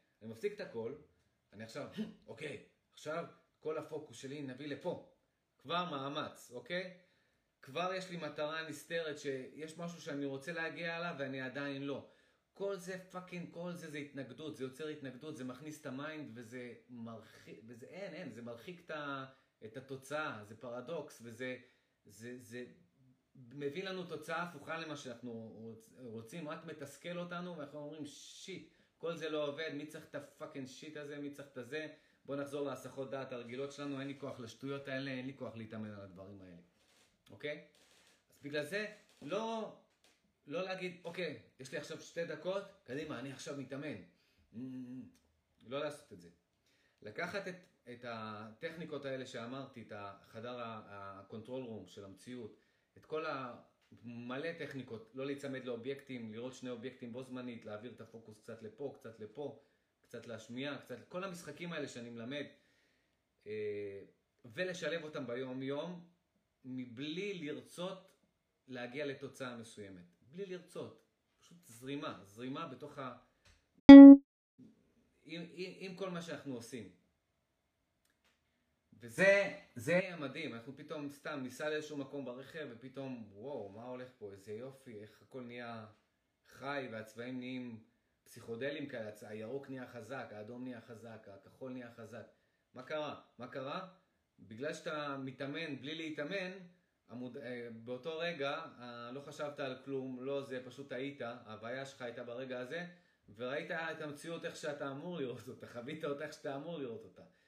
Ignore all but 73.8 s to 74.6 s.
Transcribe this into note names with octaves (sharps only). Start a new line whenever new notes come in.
C#4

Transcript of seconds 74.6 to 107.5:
עם, עם, עם כל מה שאנחנו עושים. וזה זה המדהים, אנחנו פתאום סתם ניסע לאיזשהו מקום ברכב ופתאום וואו, מה הולך פה, איזה יופי, איך הכל נהיה חי והצבעים נהיים פסיכודלים כאלה, הירוק נהיה חזק, האדום נהיה חזק, הכחול נהיה חזק. מה קרה? מה קרה? בגלל שאתה מתאמן בלי להתאמן, המוד... אה, באותו רגע אה, לא חשבת על כלום, לא זה, פשוט היית, ההוויה שלך הייתה ברגע הזה, וראית את המציאות איך שאתה אמור לראות אותה, חווית אותה איך שאתה אמור לראות אותה.